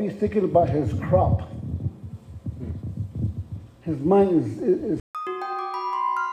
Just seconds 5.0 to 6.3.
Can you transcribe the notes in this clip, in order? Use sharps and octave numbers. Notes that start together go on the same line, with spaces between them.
D#6
F#4
G5
D6
B5
C6
F6